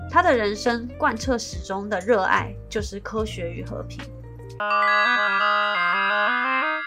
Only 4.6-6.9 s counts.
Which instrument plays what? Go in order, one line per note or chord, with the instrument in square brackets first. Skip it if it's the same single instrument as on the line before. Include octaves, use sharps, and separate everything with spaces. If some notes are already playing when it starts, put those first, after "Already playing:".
Already playing: [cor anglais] G#3
[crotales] D6
B6
G#6
[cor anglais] B3 [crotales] G6
[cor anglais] G#3
[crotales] F6
[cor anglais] G3 [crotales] D6
[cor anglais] G#3 [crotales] D#6
[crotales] B6
[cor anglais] F3 [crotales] C7
[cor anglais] G3 [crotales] G#6
[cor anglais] G#3 [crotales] G6
[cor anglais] B3 [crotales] D#6
[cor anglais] C4
D#4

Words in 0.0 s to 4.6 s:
他的人生贯彻始终的热爱就是科学与和平。